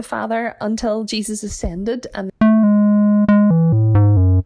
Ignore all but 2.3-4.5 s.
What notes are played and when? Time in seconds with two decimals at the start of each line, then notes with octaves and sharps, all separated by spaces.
2.41 A3
2.63 G#3
3.28 G#3
3.51 E3
3.72 A2
3.95 G#2
4.17 F#2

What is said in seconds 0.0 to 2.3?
the Father until Jesus ascended, and